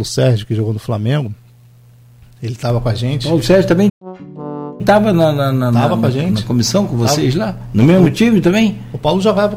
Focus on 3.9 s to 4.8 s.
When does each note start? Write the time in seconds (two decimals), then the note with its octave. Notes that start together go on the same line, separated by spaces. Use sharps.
4.03 F#3
4.19 D3 F#3
4.37 D3 B3 D4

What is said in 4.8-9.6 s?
estava na, na, na, na, com a gente. na comissão com vocês tava. lá? No mesmo time também? O Paulo jogava